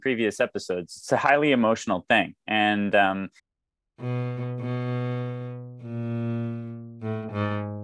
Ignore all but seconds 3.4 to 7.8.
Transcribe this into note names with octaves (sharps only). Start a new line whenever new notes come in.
B2
B2
A#2
A2
G#2